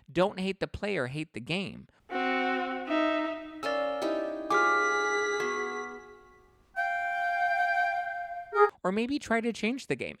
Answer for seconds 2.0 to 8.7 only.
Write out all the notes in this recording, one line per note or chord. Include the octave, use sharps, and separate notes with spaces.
C4 F#4
D#4 E5
C#4 A#4 D5 F5 E6
D#4 E4 G4
F4 G4 G#4 C#5 G#5 D6 F6 B6
B3 F#4
F5 G5
G#4 A#4